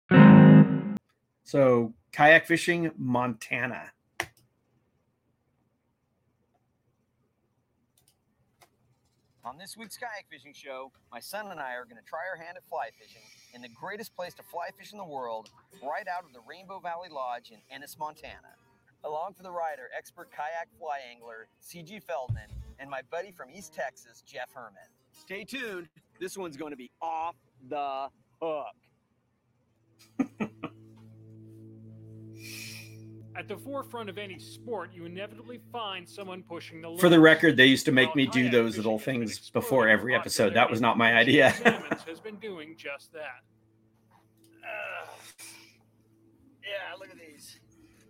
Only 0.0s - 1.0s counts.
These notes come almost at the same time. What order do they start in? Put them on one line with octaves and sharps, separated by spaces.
F#3 C4 D#3 G#3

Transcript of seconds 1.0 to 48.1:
So, kayak fishing, Montana. On this week's kayak fishing show, my son and I are going to try our hand at fly fishing in the greatest place to fly fish in the world, right out of the Rainbow Valley Lodge in Ennis, Montana. Along for the ride are expert kayak fly angler CG Feldman and my buddy from East Texas, Jeff Herman. Stay tuned. This one's going to be off the hook. At the forefront of any sport, you inevitably find someone pushing the. For the record, they used to make me do those little things before every episode. That was not my idea. has been doing just that. Uh, yeah, look at these.